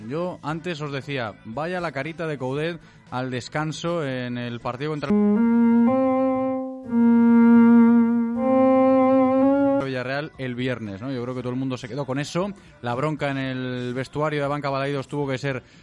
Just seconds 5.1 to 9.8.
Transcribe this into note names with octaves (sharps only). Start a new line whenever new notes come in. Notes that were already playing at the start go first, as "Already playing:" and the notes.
Already playing: G#3
A#3
C4
A#3
C4
C#4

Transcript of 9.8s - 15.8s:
el Villarreal el viernes, ¿no? Yo creo que todo el mundo se quedó con eso. La bronca en el vestuario de Banca Balaidos tuvo que ser